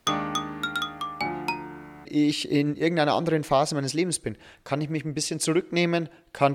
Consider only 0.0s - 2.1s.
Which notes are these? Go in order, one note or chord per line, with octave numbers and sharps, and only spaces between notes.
D#2 D#3 G#3 D4 D#6
D#6
F6
F6
D#6
D6
D2 D3 F3 G#5
A#5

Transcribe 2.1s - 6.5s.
ich in irgendeiner anderen Phase meines Lebens bin, kann ich mich ein bisschen zurücknehmen, kann